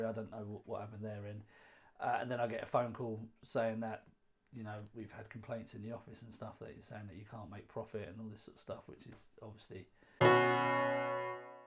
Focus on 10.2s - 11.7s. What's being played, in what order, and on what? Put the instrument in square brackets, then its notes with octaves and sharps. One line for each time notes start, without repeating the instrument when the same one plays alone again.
[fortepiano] B2 F#4 [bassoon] C#4